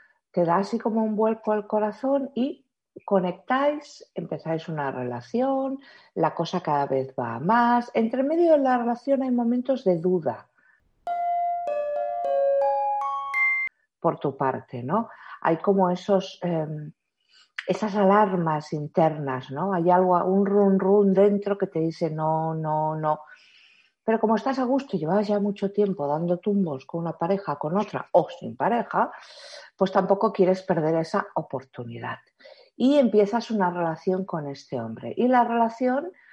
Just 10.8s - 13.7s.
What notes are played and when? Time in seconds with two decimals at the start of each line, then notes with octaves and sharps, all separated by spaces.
11.07 F5
11.67 D5
11.96 F5
12.25 C#5
12.61 G#5
13.01 C#6
13.34 C7